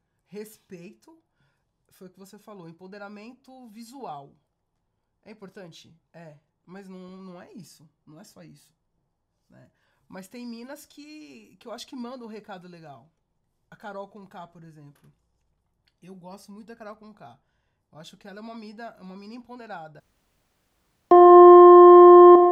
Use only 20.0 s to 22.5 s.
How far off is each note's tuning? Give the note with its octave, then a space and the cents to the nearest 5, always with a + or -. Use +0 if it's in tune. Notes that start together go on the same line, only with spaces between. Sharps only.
F4 +20